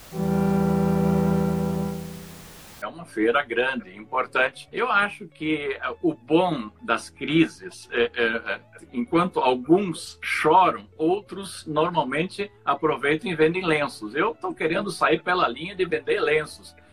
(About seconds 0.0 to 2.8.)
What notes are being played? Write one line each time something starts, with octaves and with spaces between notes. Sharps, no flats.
E2 G3